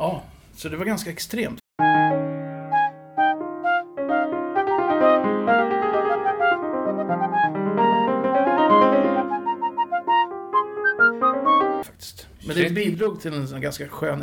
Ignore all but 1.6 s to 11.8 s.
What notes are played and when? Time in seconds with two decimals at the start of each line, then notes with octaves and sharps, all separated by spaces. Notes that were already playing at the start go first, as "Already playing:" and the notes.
1.79 D#3 G#5
1.94 D#3
2.10 C#4
2.72 G#5
3.17 D#4 G5
3.40 F4
3.63 F5
3.97 C#4
4.09 D#4 F5
4.32 F4
4.55 G4 G5
4.67 G4 A#5
4.78 F4
4.86 G5
4.90 D#4
5.01 C4 D#5
5.24 G#3
5.47 A#3 F5
5.59 G4
5.71 G4
5.82 G#4
5.93 G4 D#5
6.05 G#4 F5
6.16 G4
6.24 G5
6.28 G#4
6.39 G4 F5
6.51 F4
6.62 D#4
6.73 C4
6.85 G3 D#5
6.97 D#5
7.09 F3 F5
7.20 G5
7.31 G#5
7.43 D#3
7.55 G3
7.66 G#3
7.77 A#3 A#5
7.92 A#3
8.07 C4
8.24 C4
8.32 C#4 G5
8.45 F4 G#5
8.57 D#4 A#5
8.69 G#3 C6
8.81 C4
8.92 C#4
9.04 F4
9.15 G5
9.30 G#5
9.46 A#5
9.61 A#5
9.77 A#5
9.91 F5
10.07 F4 A#5
10.31 G4
10.53 G#4 C6
10.77 G#4
10.84 G6
10.99 A#3 F6
11.21 C4 D#6
11.33 C#4
11.45 D#4 C#6
11.60 G4